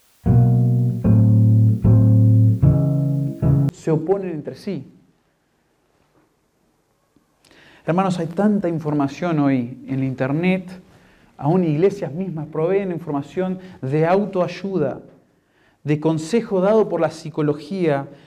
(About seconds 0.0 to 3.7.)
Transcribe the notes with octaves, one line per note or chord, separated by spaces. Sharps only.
B2 F#3 A#3
A2 F#3 A3 C4
A2 F#3 A3 C4
C#3 E3 G#3
C#3 E3 G#3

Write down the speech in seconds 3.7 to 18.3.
Se oponen entre sí. Hermanos, hay tanta información hoy en la Internet, aún iglesias mismas proveen información de autoayuda, de consejo dado por la psicología